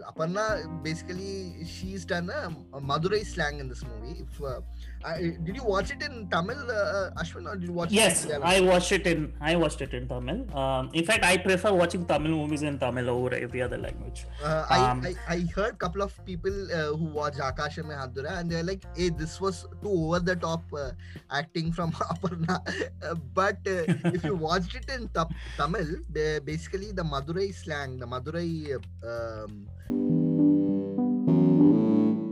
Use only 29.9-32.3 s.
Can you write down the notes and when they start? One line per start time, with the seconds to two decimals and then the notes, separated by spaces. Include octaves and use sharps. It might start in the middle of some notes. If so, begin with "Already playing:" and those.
Already playing: G2 B3
30.09 E3
30.39 D4
30.69 G3
30.98 B3
31.27 F#2 E3
31.57 G2 D4
31.72 A2
31.87 G3